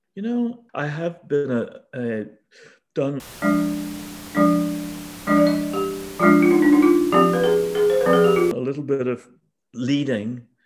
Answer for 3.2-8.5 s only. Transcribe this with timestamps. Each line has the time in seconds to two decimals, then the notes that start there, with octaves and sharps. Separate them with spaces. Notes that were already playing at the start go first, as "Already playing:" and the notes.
3.42 F3 G#3 D4
4.35 F3 G#3 D4
5.27 F3 G#3 D4 D#5
5.37 D5
5.47 D#5
5.73 G4
6.20 F3 G#3 D4 F4
6.42 F4
6.51 D#4
6.62 D4
6.73 D#4
6.82 F4
7.12 F3 C4 G4
7.33 B4
7.44 G#4
7.75 G#4
7.90 C5
8.01 B4
8.06 F3 C4
8.13 G#4
8.24 G4
8.36 F4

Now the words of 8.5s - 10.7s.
a little bit of leading.